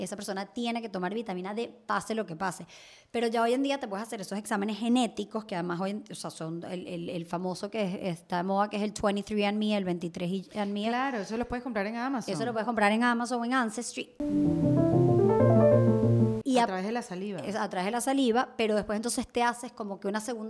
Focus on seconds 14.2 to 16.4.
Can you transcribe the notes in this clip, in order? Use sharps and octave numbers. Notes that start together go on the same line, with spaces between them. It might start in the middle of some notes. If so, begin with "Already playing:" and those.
Already playing: D4
D3 G3
E2
C3 E3 D4
E2 E4
C3 E3 F4
A#2 F4
G4
A3
A4
A#2 C5
E5
A3 D5
A#2 C5
A3
A#2
A3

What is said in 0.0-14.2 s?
Esa persona tiene que tomar vitamina D, pase lo que pase. Pero ya hoy en día te puedes hacer esos exámenes genéticos, que además hoy, en- o sea, son el, el- el famoso que es- está de moda, que es el 23andMe, el 23andMe. Claro, eso lo puedes comprar en Amazon. Eso lo puedes comprar en Amazon o en Ancestry.